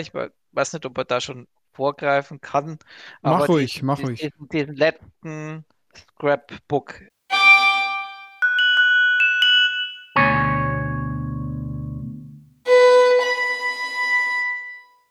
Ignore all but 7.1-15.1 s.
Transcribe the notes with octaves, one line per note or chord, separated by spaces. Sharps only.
G5 D6
F#6
F#7
F#6
E7
F#7
D2 B2 C#5 G#5
B4
B5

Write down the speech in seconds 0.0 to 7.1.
Ich we- weiß nicht, ob er da schon vorgreifen kann. Mach aber ruhig, diesen, mach diesen, ruhig. Diesen, diesen letzten Scrapbook